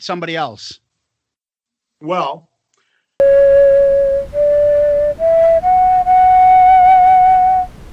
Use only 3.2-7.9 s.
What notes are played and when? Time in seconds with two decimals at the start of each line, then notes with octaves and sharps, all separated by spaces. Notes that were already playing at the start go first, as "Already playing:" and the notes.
Already playing: C#5
4.34 D5
5.19 E5
5.63 F#5
6.06 F#5